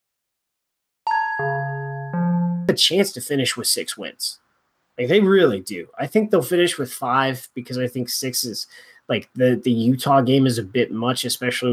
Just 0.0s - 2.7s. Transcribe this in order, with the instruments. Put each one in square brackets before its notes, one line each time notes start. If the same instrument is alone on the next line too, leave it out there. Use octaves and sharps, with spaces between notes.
[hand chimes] A5 G#6 [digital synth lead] A#5
[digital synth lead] C#3
F3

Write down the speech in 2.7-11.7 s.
a chance to finish with six wins. Like they really do. I think they'll finish with five because I think six is like the the Utah game is a bit much, especially